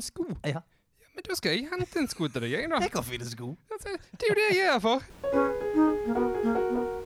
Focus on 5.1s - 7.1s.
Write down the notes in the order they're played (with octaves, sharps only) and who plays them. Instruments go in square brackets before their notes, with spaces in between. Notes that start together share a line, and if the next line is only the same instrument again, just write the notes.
[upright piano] C#5
[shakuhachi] C#4 [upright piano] G#4 B4
[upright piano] G#4
[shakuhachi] D#4
[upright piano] G#4
[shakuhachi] A#3
[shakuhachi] B3 [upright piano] F#4 A#4
[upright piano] G#4
[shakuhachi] A#3
[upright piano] F#4 A#4
[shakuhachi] B3
[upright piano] F#4 A#4